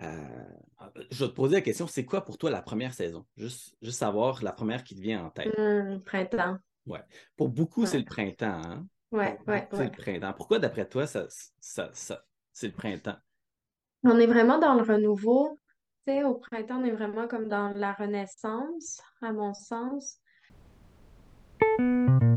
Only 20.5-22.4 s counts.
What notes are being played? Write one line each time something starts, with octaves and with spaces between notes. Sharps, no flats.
A4
B3
C3
A#2